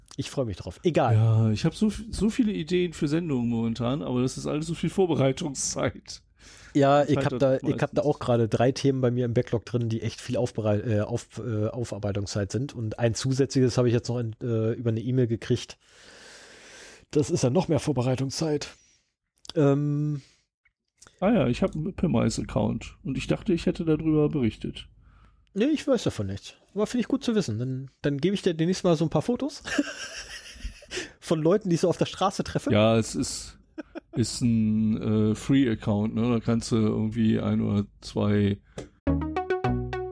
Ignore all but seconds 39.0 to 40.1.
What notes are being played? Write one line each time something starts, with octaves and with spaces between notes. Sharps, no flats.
D#2 D#3 C#4
D#4
F#4
F#4
B1 B2 F#4
F#4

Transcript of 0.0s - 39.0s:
Ich freue mich drauf. Egal. Ja, ich habe so, so viele Ideen für Sendungen momentan, aber das ist alles so viel Vorbereitungszeit. Ja, ich habe da, ich hab da auch gerade drei Themen bei mir im Backlog drin, die echt viel Aufbereit äh, auf, äh, Aufarbeitungszeit sind. Und ein zusätzliches habe ich jetzt noch in, äh, über eine E-Mail gekriegt. Das ist ja noch mehr Vorbereitungszeit. Ähm, ah ja, ich habe einen Pimmice-Account und ich dachte, ich hätte darüber berichtet. Nee, ich weiß davon nichts. Aber finde ich gut zu wissen. Dann, dann gebe ich dir demnächst mal so ein paar Fotos von Leuten, die ich so auf der Straße treffe. Ja, es ist, ist ein äh, Free-Account, ne? Da kannst du irgendwie ein oder zwei